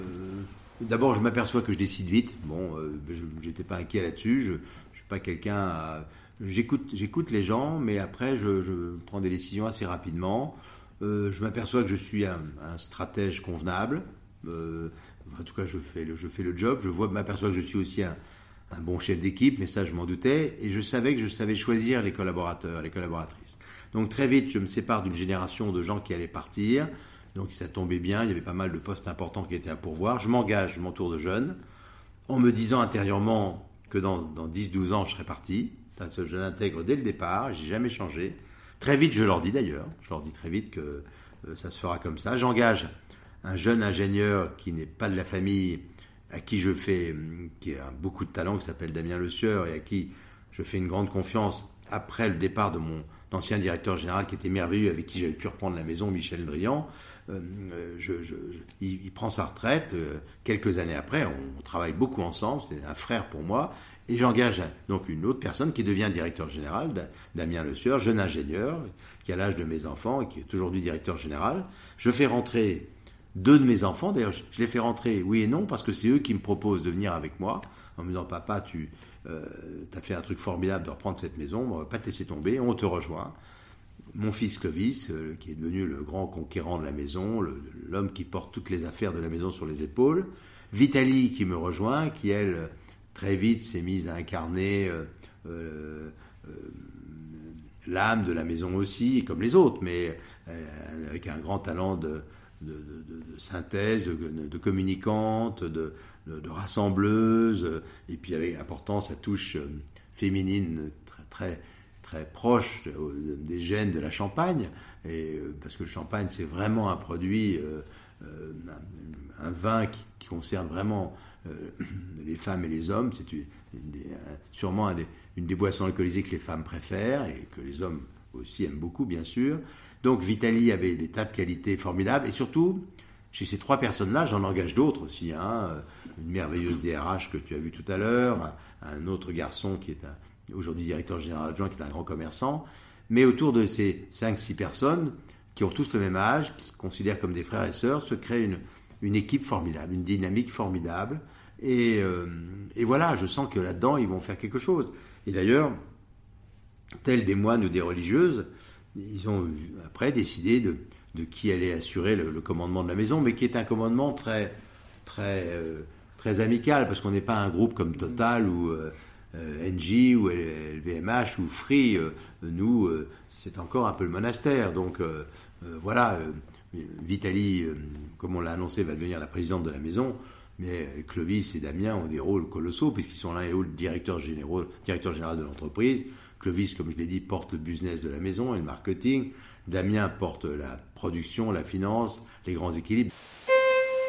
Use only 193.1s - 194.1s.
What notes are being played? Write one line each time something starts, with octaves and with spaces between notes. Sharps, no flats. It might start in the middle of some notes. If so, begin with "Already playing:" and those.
C5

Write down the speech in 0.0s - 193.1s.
D'abord, je m'aperçois que je décide vite. Bon, euh, n'étais pas inquiet là-dessus. Je, ne suis pas quelqu'un. À... J'écoute, j'écoute les gens, mais après, je, je, prends des décisions assez rapidement. Euh, je m'aperçois que je suis un, un stratège convenable. Euh, en tout cas, je fais le, je fais le job. Je vois, m'aperçois que je suis aussi un, un bon chef d'équipe, mais ça, je m'en doutais. Et je savais que je savais choisir les collaborateurs, les collaboratrices. Donc très vite, je me sépare d'une génération de gens qui allaient partir. Donc ça tombait bien, il y avait pas mal de postes importants qui étaient à pourvoir. Je m'engage, je m'entoure de jeunes, en me disant intérieurement que dans, dans 10-12 ans, je serai parti. Je l'intègre dès le départ, j'ai jamais changé. Très vite, je leur dis d'ailleurs, je leur dis très vite que euh, ça se fera comme ça. J'engage un jeune ingénieur qui n'est pas de la famille, à qui je fais, qui a beaucoup de talent, qui s'appelle Damien Le Sieur, et à qui je fais une grande confiance après le départ de mon ancien directeur général qui était merveilleux, avec qui j'avais pu reprendre la maison, Michel Drian. Euh, je, il, prend sa retraite euh, quelques années après. On, travaille beaucoup ensemble. C'est un frère pour moi. Et j'engage donc une autre personne qui devient directeur général, Damien Le Sieur, jeune ingénieur, qui a l'âge de mes enfants et qui est aujourd'hui directeur général. Je fais rentrer deux de mes enfants. D'ailleurs, je, les fais rentrer oui et non parce que c'est eux qui me proposent de venir avec moi en me disant papa, tu euh, as fait un truc formidable de reprendre cette maison, on va pas te laisser tomber, on te rejoint. Mon fils Clovis, euh, qui est devenu le grand conquérant de la maison, l'homme qui porte toutes les affaires de la maison sur les épaules. Vitalie qui me rejoint, qui elle très vite s'est mise à incarner euh, l'âme de la maison aussi, comme les autres, mais avec un grand talent de, de, synthèse, de, communicante, de, rassembleuse, et puis avec important sa touche euh, féminine très, très, très proche des gènes de la Champagne, et, euh, parce que le Champagne c'est vraiment un produit, euh, un, vin qui, concerne vraiment les femmes et les hommes, c'est sûrement une des boissons alcoolisées que les femmes préfèrent et que les hommes aussi aiment beaucoup bien sûr. Donc Vitali avait des tas de qualités formidables et surtout, chez ces trois personnes-là, j'en engage d'autres aussi. Hein, une merveilleuse DRH que tu as vue tout à l'heure, un, autre garçon qui est aujourd'hui directeur général adjoint, qui est un grand commerçant. Mais autour de ces cinq, six personnes, qui ont tous le même âge, qui se considèrent comme des frères et sœurs, se crée une, une équipe formidable, une dynamique formidable. Et, euh, et voilà, je sens que là-dedans, ils vont faire quelque chose. Et d'ailleurs, tels des moines ou des religieuses, ils ont après décidé de, qui allait assurer le, commandement de la maison, mais qui est un commandement très, très, euh, très amical, parce qu'on n'est pas un groupe comme Total ou euh, euh, ou LVMH ou Free. nous, c'est encore un peu le monastère. Donc voilà, Vitali, comme on l'a annoncé, va devenir la présidente de la maison. Mais Clovis et Damien ont des rôles colossaux puisqu'ils sont l'un et l'autre directeur, directeur général de l'entreprise. Clovis, comme je l'ai dit, porte le business de la maison et le marketing. Damien porte la production, la finance, les grands équilibres.